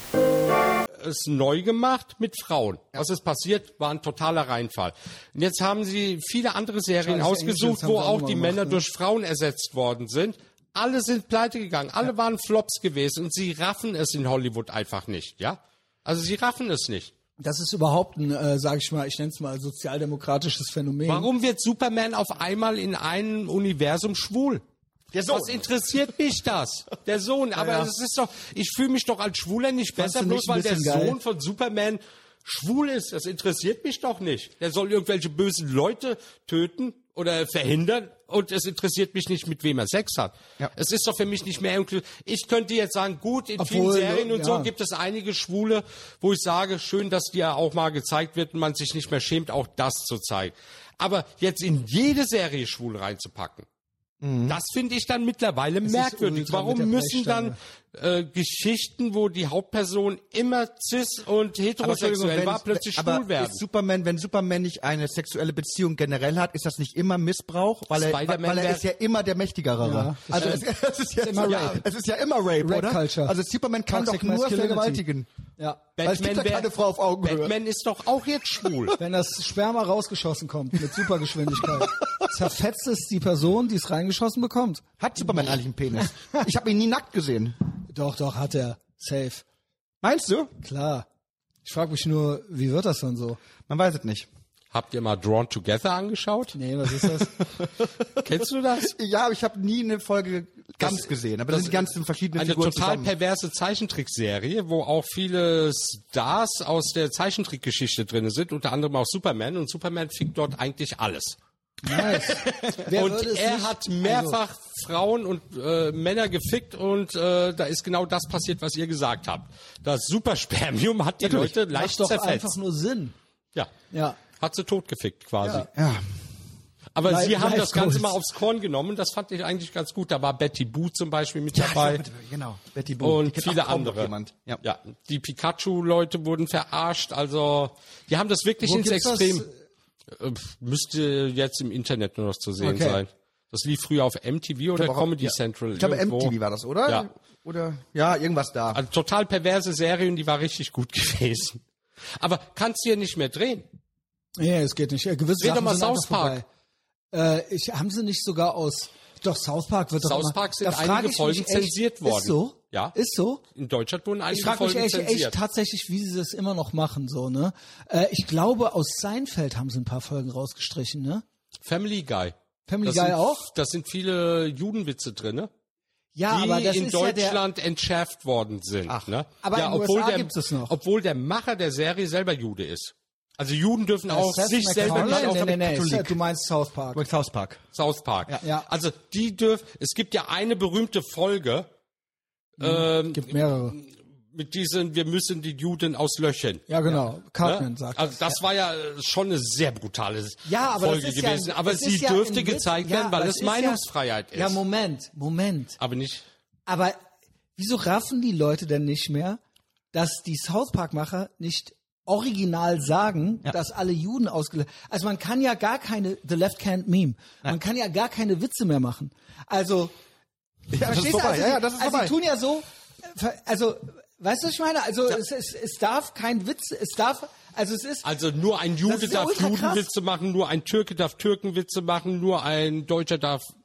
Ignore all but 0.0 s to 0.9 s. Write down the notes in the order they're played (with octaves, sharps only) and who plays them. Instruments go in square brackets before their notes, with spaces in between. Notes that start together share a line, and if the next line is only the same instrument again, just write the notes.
[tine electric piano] D#3 [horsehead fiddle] C4 [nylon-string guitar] C5
[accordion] F3 F#4 F5 [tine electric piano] A3 [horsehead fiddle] D5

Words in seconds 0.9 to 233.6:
es neu gemacht mit Frauen. Was ist passiert, war ein totaler Reinfall. Und jetzt haben sie viele andere Serien Charlie's ausgesucht, Angels wo auch die gemacht, Männer ne? durch Frauen ersetzt worden sind. Alle sind pleite gegangen, alle waren Flops gewesen und sie raffen es in Hollywood einfach nicht, ja? Also sie raffen es nicht. Das ist überhaupt ein, äh, sag ich mal, ich nenne es mal sozialdemokratisches Phänomen. Warum wird Superman auf einmal in einem Universum schwul? Der Sohn. Was interessiert mich das? Der Sohn. Aber ja. es ist doch, ich fühle mich doch als Schwuler nicht Fandst besser, bloß nicht ein weil der geil? Sohn von Superman schwul ist. Das interessiert mich doch nicht. Der soll irgendwelche bösen Leute töten oder verhindern und es interessiert mich nicht, mit wem er Sex hat. Ja. Es ist doch für mich nicht mehr irgendwie, ich könnte jetzt sagen, gut, in Obwohl, vielen Serien und ja. so gibt es einige Schwule, wo ich sage, schön, dass die ja auch mal gezeigt wird und man sich nicht mehr schämt, auch das zu zeigen. Aber jetzt in jede Serie schwul reinzupacken, das finde ich dann mittlerweile merkwürdig. Warum müssen dann äh, Geschichten, wo die Hauptperson immer cis und heterosexuell war, plötzlich aber schwul werden? Ist Superman, wenn Superman nicht eine sexuelle Beziehung generell hat, ist das nicht immer Missbrauch, weil er, weil, er ist ja immer der mächtigere. Ja, das also es, es ist ja immer ja, Rape. es ist ja immer Rape, Rape oder? Culture. Also Superman kann Toxic doch nur vergewaltigen. Ja. Weil es gibt ja keine Frau auf Augenhöhe. Batman ist doch auch jetzt schwul. Wenn das Sperma rausgeschossen kommt mit Supergeschwindigkeit, zerfetzt es die Person, die es reingeschossen bekommt. Hat Superman eigentlich einen Penis? Ich habe ihn nie nackt gesehen. Doch, doch, hat er. Safe. Meinst du? Klar. Ich frage mich nur, wie wird das dann so? Man weiß es nicht. Habt ihr mal Drawn Together angeschaut? Nee, was ist das? Kennst du das? Ja, aber ich habe nie eine Folge ganz gesehen. Aber das, sind die ganzen verschiedenen Eine Figuren total zusammen. perverse Zeichentrickserie, wo auch viele Stars aus der Zeichentrickgeschichte drin sind, unter anderem auch Superman. Und Superman fickt dort eigentlich alles. Nice. Und er hat mehrfach Frauen und äh, Männer gefickt und äh, da ist genau das passiert, was ihr gesagt habt. Das Superspermium hat die Natürlich. Leute Macht leicht doch zerfetzt. einfach nur Sinn. Ja. Ja. Hat sie totgefickt quasi. Ja. Ja. Aber Life- sie haben Life das Ganze mal aufs Korn genommen. Das fand ich eigentlich ganz gut. Da war Betty Boo zum Beispiel mit dabei. genau. Betty. Die Und viele andere. Ja. ja, die Pikachu-Leute wurden verarscht. Also, die haben das wirklich Wo ins gibt's das? Äh, müsste jetzt im Internet nur noch zu sehen Okay. sein. Das lief früher auf MTV oder auch- Comedy ja. Central. Ich glaube, irgendwo. MTV war das, oder? Ja. Oder, ja, irgendwas da. Also total perverse Serie und die war richtig gut gewesen. Aber kannst du ja nicht mehr drehen. Nee, es geht nicht. Äh, Gewisse Dreh doch Sachen mal sind einfach South Park. vorbei. Äh, ich, haben sie nicht sogar aus, doch South Park wird doch South Park sind da einige mich Folgen echt, zensiert worden. Ist so? Ja. Ist so? In Deutschland wurden Ich einige frage mich Folgen echt, echt zensiert. tatsächlich, wie sie das immer noch machen, so, ne? Äh, ich glaube, aus Seinfeld haben sie ein paar Folgen rausgestrichen, ne? Family Guy. Family das Guy sind, auch? Das sind viele Judenwitze drinne. Ja, die aber das in ist ja der, Deutschland entschärft worden sind. Ach. ne? Aber ja, in obwohl USA der, gibt es noch. Obwohl der Macher der Serie selber Jude ist. Also Juden dürfen auch Seth sich selber nicht auf nee, nee, nee, du meinst South Park. South Park. South Park. Ja. Ja. Also die dürfen, es gibt ja eine berühmte Folge ähm, Gibt mehrere. mit diesen, wir müssen die Juden auslöschen. Ja, genau. Cartman Ne? sagt also das war ja schon eine sehr brutale Ja, aber Folge ist gewesen. ja, aber sie ist ja dürfte gezeigt Ja, werden, weil es ist Meinungsfreiheit ja, Ja, ist. Moment, Moment. aber nicht. Aber wieso raffen die Leute denn nicht mehr, dass die South Park-Macher nicht original sagen, Ja. dass alle Juden ausgelöscht. Also man kann ja gar keine The Left Can't Meme. Man kann ja gar keine Witze mehr machen. Also Ja, das ist vorbei. Also, Ja, ja, das ist also vorbei. sie tun ja so, also weißt du, was ich meine? Also es, es, es darf kein Witz, es darf, also es ist Also nur ein Jude ja darf. Judenwitze machen, nur ein Türke darf Türkenwitze machen, nur ein Deutscher darf,